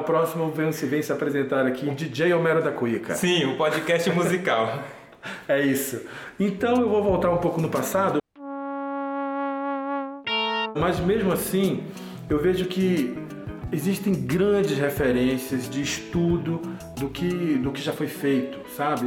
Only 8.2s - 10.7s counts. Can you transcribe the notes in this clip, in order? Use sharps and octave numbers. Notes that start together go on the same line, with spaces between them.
C#4
A3 A#4